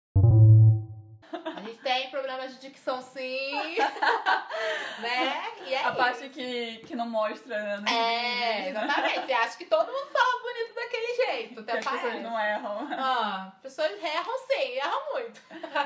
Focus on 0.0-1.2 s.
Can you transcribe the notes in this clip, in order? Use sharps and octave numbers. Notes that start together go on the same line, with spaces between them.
G2
A#2
A2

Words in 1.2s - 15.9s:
A gente tem problemas de dicção sim. né? E é A isso. parte que, que não mostra, né? É, exatamente. Você acha que todo mundo fala bonito daquele jeito. Até que as pessoas não erram. Ah, as pessoas erram sim, erram muito.